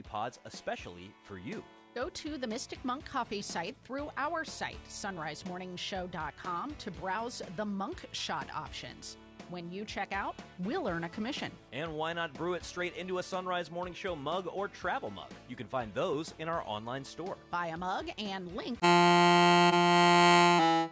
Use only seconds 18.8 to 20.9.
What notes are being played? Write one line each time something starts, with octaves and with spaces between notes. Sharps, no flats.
F3
F3
E3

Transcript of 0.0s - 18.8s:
pods especially for you. Go to the Mystic Monk Coffee site through our site, sonrisemorningshow.com, to browse the monk shot options. When you check out, we'll earn a commission. And why not brew it straight into a Sonrise Morning Show mug or travel mug? You can find those in our online store. Buy a mug and link